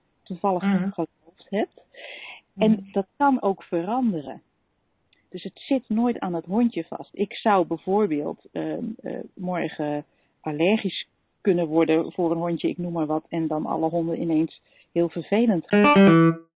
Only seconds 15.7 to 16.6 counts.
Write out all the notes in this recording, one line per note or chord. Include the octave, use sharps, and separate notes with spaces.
G#3
D4
G3
E3